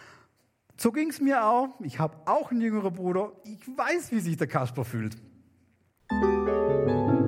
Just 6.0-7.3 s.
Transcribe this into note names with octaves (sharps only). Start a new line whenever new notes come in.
D2 G#3 B3 A5 A6
F#4 G4 D6 D#6
F#4 G#4 A4 C#5 D#5
C#3 A4
G#2 D3 B3 B4 G#5 A5
A2 C3 C4 C#4 E4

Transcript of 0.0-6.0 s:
So ging es mir auch. Ich habe auch einen jüngeren Bruder. Ich weiß, wie sich der Kasper fühlt.